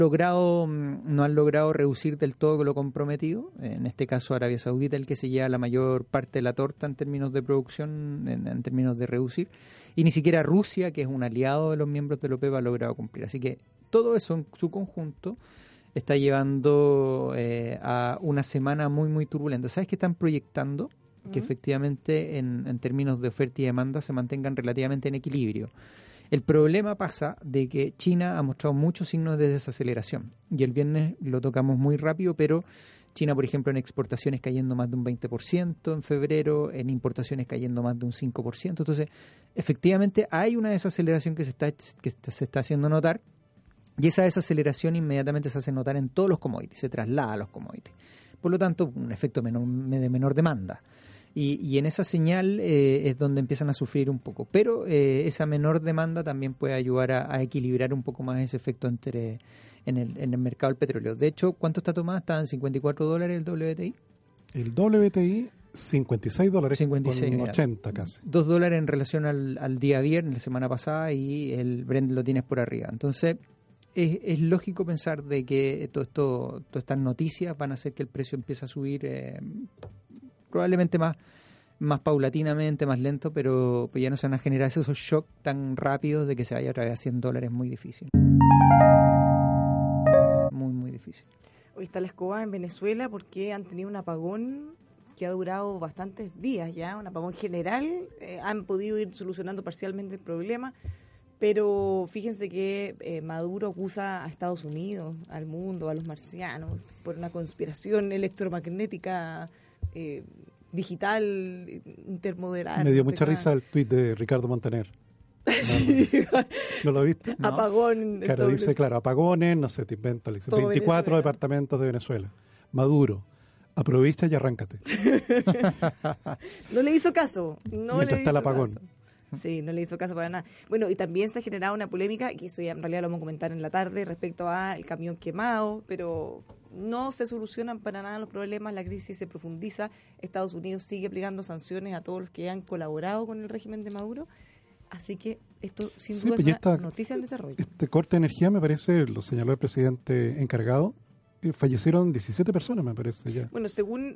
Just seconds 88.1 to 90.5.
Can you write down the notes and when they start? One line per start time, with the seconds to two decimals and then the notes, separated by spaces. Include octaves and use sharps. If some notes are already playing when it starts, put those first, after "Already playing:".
88.14 F2 C#3 G3 A#3 C#4
88.41 A#5
88.51 G#5
88.61 G5
88.71 F5
88.81 D#5
90.06 D#5
90.13 C#5